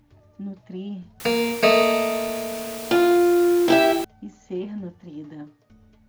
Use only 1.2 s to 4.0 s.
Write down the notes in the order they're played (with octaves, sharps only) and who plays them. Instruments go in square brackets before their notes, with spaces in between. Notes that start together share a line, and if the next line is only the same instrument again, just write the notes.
[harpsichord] A#3
A3 A#3 D#5
[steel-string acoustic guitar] F4
E4 G4 E5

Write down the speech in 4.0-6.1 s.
e ser nutrida.